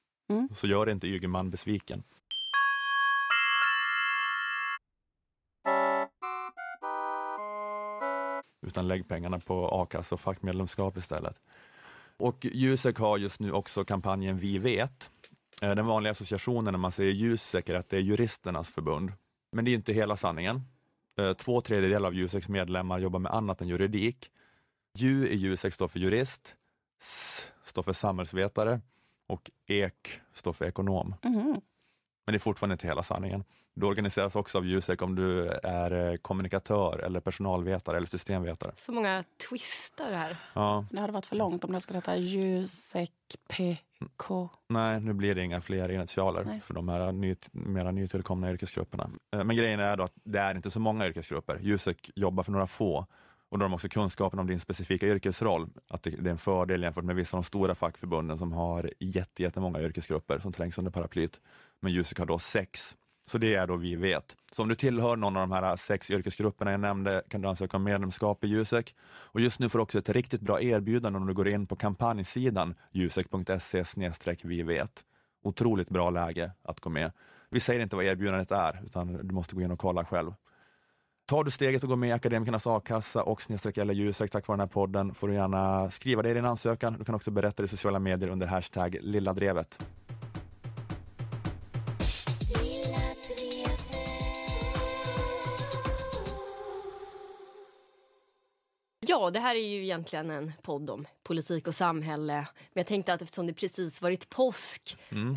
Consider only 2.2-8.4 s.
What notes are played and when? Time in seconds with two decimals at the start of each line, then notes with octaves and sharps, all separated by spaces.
2.31 G7
2.54 C#6 G#6
3.30 D6 E6 F6 A#6 C7 E7
3.62 F6 A6 E7
5.66 G3 C#4 E5 A5
6.23 F#4 C6 D6 E6
6.57 F5 F#5
6.82 D#4 G4 B4
7.37 G#3 C6
8.01 C#4 B4 E5